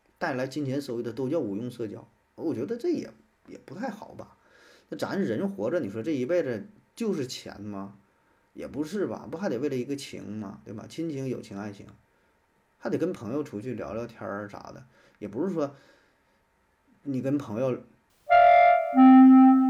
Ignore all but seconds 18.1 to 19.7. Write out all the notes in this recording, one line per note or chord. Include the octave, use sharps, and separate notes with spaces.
D5 E5 F5
C4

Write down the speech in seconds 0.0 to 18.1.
带来金钱收益的都叫无用社交，我觉得这也也不太好吧？那咱人活着，你说这一辈子就是钱吗？也不是吧？不还得为了一个情吗？对吧？亲情、友情、爱情，还得跟朋友出去聊聊天儿啥的，也不是说你跟朋友